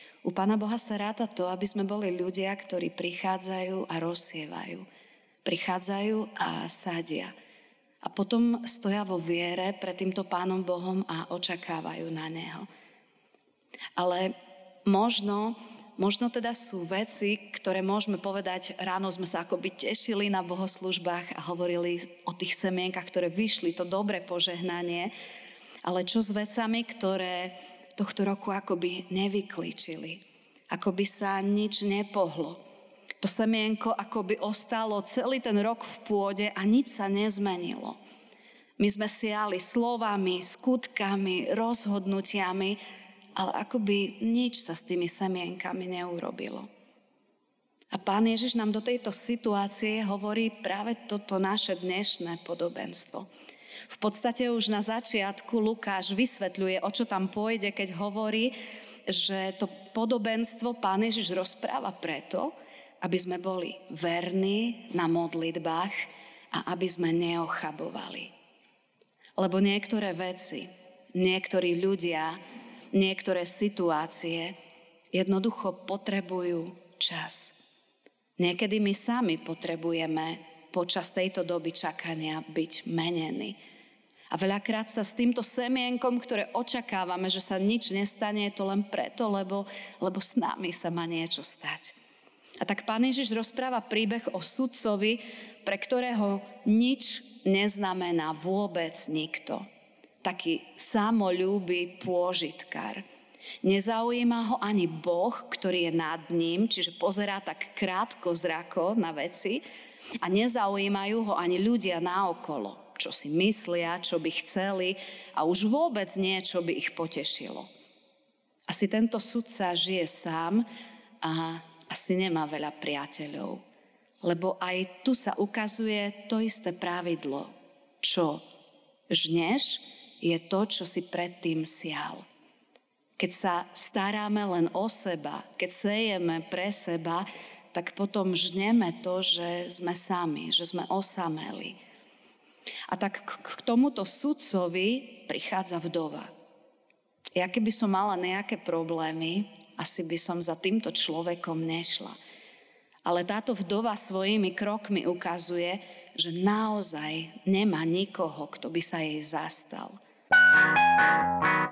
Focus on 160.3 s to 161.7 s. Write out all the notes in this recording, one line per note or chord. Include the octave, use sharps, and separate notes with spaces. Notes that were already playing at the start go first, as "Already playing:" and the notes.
F2 F#5
D#3 F#3 B3
F2 G#5
D#3 F#3 B3
F2
D#3 F#3 B3